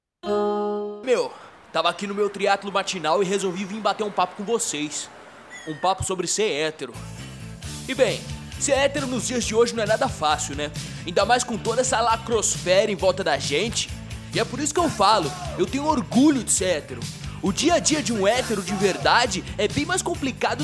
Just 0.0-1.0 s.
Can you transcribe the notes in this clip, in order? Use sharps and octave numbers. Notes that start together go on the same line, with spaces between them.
G#3 F4 G#4